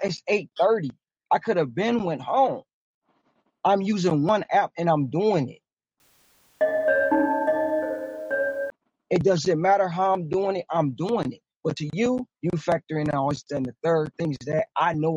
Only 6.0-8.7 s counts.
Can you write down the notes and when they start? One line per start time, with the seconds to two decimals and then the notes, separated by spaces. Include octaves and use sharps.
6.61 D#5
6.88 C#5
7.11 D#4
7.47 D#5
7.82 C5
8.31 C#5